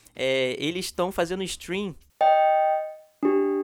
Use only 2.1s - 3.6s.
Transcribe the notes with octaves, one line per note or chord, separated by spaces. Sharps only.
D#5 G5
D4 G4